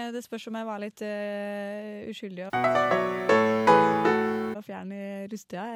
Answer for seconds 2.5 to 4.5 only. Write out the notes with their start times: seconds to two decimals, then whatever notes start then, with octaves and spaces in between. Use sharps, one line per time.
2.53 B2 F#5
2.64 E5
2.75 D5 F#5
2.91 F#3 C#5 E5
3.29 A2 A4 C#5
3.67 E3 G#4 B4
4.05 A2 F#4 A4